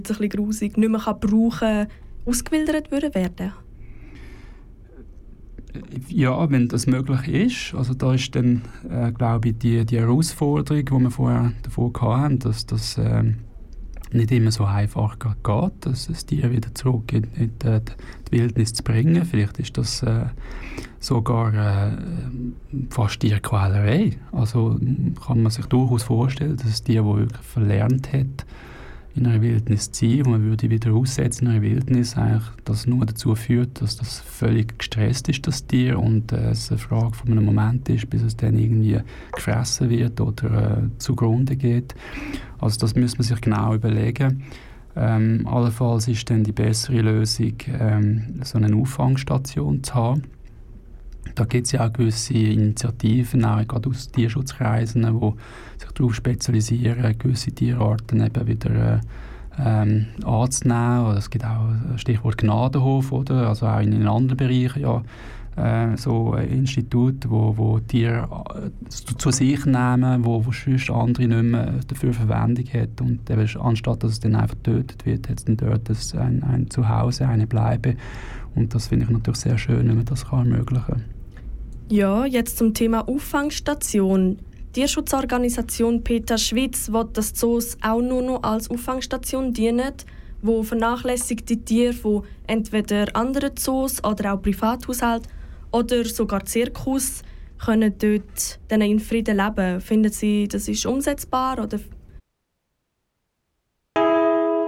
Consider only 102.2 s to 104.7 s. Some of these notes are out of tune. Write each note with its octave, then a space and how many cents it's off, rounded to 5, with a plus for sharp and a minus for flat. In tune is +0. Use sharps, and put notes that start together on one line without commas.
E4 +0 G#4 +0